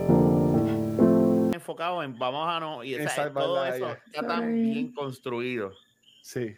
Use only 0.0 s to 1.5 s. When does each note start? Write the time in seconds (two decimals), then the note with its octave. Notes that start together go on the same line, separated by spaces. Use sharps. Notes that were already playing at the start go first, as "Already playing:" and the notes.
Already playing: F1 D5
0.08 F2 D3 F3 A#3
0.54 A2
0.99 F3 A3 C4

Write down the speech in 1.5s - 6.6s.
enfocados en vamos a no. Y sea, salvar todo la eso vida. está tan Sí. bien construido. Sí.